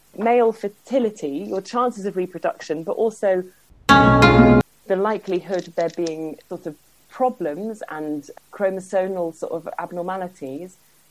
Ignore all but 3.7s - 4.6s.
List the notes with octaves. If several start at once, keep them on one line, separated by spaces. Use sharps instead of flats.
B1 C#4
B1
G#3 F4
B2